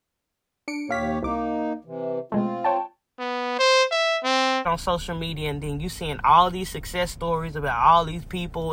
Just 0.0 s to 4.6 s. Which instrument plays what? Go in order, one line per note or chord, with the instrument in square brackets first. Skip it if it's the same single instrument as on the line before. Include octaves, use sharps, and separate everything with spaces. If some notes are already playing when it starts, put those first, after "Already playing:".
[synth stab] D4 C#7 D7
[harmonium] D#2 G4 C#5 [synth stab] A#2 F5 B6
[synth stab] C2 D6 [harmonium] A#3 D#4
[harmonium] C3 E3
[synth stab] B2 G#3 A3 [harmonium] C4 F4
[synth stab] C#5 G5 A5
[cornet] B3
C5
E5
C4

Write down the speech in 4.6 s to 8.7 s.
on social media and then you seeing all these success stories about all these people